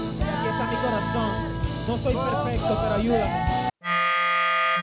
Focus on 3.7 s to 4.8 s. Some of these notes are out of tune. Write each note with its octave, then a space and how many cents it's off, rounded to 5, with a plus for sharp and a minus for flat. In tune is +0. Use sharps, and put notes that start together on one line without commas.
F3 +0 E5 -10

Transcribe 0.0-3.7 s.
Aquí está mi corazón. No soy perfecto, pero ayúdame.